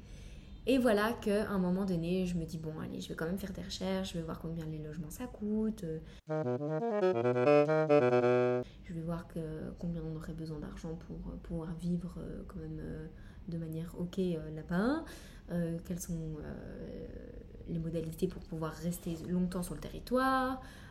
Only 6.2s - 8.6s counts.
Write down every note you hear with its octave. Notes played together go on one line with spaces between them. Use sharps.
D#3
B2
D3
D#3
A#3
G#3
F#3
A#2
B2
B2
D3
D#3
D3
B2
B2
B2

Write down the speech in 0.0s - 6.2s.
Et voilà qu'à un moment donné, je me dis, bon, allez, je vais quand même faire des recherches, je vais voir combien les logements ça coûte, euh,